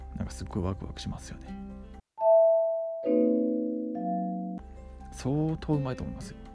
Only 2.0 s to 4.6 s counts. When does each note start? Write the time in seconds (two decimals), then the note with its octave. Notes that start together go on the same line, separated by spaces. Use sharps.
2.18 E5 A5
3.03 A#3 C4 D#4 F#4 B4 C#5
3.95 F#3 F5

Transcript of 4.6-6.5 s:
相当うまいと思いますよ。